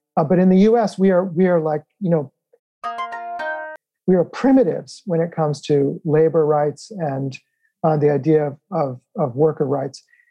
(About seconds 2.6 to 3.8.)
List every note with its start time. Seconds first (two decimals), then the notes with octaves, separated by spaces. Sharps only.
2.84 A#3 D#6
2.98 C6
3.12 F4 A#5
3.39 D#4 G5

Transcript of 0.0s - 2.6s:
Uh, but in the U.S., we are we are like you know